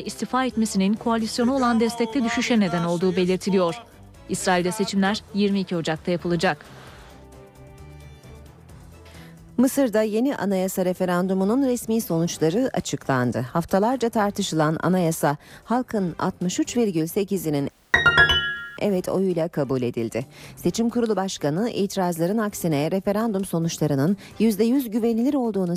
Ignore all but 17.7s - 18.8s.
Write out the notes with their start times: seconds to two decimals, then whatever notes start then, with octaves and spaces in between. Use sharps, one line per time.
17.94 A#6
18.06 F6
18.18 G#6
18.29 F#7